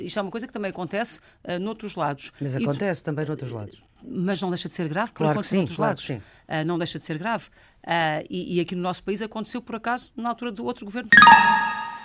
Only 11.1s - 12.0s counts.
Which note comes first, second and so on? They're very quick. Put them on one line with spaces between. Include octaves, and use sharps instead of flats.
A#6 G#6 D#6 A#5 A5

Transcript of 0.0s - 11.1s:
isto é uma coisa que também acontece uh, noutros lados. Mas acontece também noutros lados mas não deixa de ser grave, claro que sim, claro lados. Uh, não deixa de ser grave. Uh, e, e, aqui no nosso país aconteceu, por acaso, na altura do outro governo